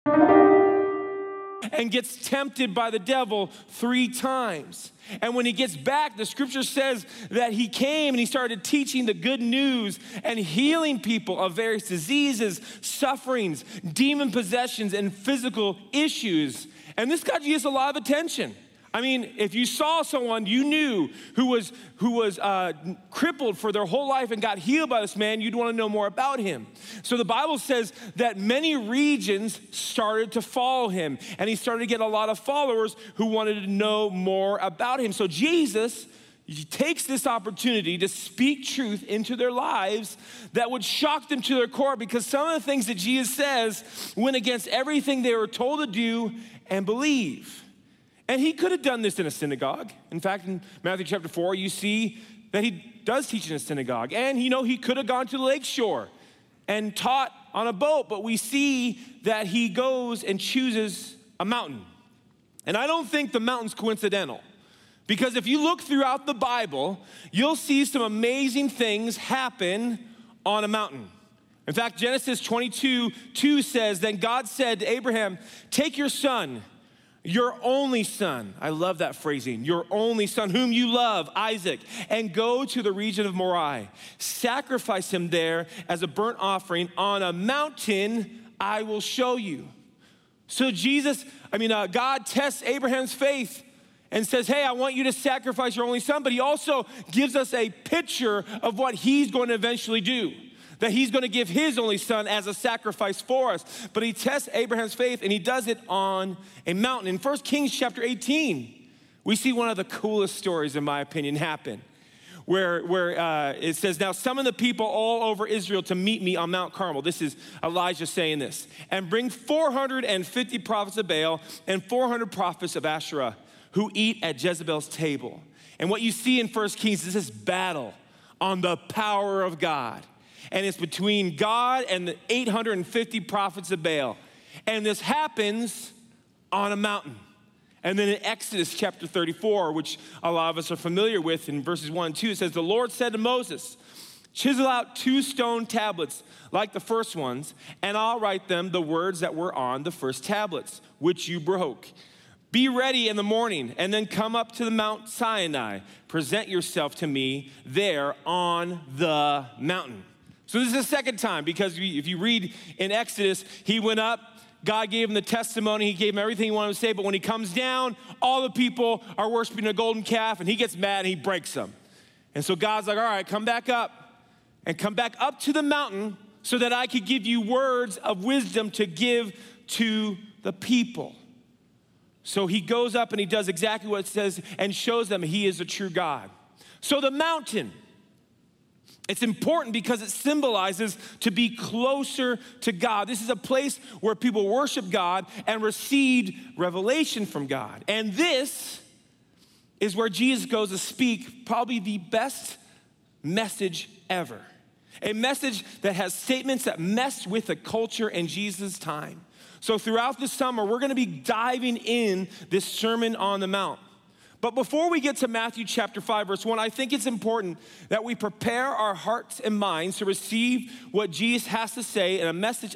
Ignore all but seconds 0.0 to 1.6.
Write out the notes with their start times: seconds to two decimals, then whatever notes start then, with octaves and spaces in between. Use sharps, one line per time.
0.06 D4
0.13 D#4
0.21 F4
0.29 G4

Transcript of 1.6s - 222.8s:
and gets tempted by the devil three times. And when he gets back, the scripture says that he came and he started teaching the good news and healing people of various diseases, sufferings, demon possessions, and physical issues. And this got Jesus a lot of attention. I mean, if you saw someone you knew who was, who was uh, crippled for their whole life and got healed by this man, you'd want to know more about him. So the Bible says that many regions started to follow him, and he started to get a lot of followers who wanted to know more about him. So Jesus takes this opportunity to speak truth into their lives that would shock them to their core because some of the things that Jesus says went against everything they were told to do and believe. And he could have done this in a synagogue. In fact, in Matthew chapter 4, you see that he does teach in a synagogue. And you know, he could have gone to the lake shore and taught on a boat, but we see that he goes and chooses a mountain. And I don't think the mountain's coincidental. Because if you look throughout the Bible, you'll see some amazing things happen on a mountain. In fact, Genesis 22 2 says, Then God said to Abraham, Take your son your only son, I love that phrasing, your only son, whom you love, Isaac, and go to the region of Moriah. Sacrifice him there as a burnt offering on a mountain I will show you. So, Jesus, I mean, uh, God tests Abraham's faith and says, Hey, I want you to sacrifice your only son, but he also gives us a picture of what he's going to eventually do that he's going to give his only son as a sacrifice for us. But he tests Abraham's faith and he does it on a mountain. In 1 Kings chapter 18, we see one of the coolest stories, in my opinion, happen. where, where uh, it says, Now summon the people all over Israel to meet me on Mount Carmel. This is Elijah saying this. And bring 450 prophets of Baal and 400 prophets of Asherah who eat at Jezebel's table. And what you see in 1 Kings is this battle on the power of God. And it's between God and the 850 prophets of Baal. And this happens on a mountain. And then in Exodus chapter 34, which a lot of us are familiar with in verses 1 and 2, it says, The Lord said to Moses, Chisel out two stone tablets like the first ones, and I'll write them the words that were on the first tablets, which you broke. Be ready in the morning, and then come up to the Mount Sinai. Present yourself to me there on the mountain. So, this is the second time because if you read in Exodus, he went up, God gave him the testimony, he gave him everything he wanted to say, but when he comes down, all the people are worshiping a golden calf, and he gets mad and he breaks them. And so God's like, all right, come back up and come back up to the mountain so that I could give you words of wisdom to give to the people. So he goes up and he does exactly what it says and shows them he is a true God. So the mountain it's important because it symbolizes to be closer to God. This is a place where people worship God and receive revelation from God. And this is where Jesus goes to speak probably the best message ever. A message that has statements that mess with the culture in Jesus' time. So, throughout the summer, we're gonna be diving in this Sermon on the Mount. But before we get to Matthew chapter 5, verse 1, I think it's important that we prepare our hearts and minds to receive what Jesus has to say in a message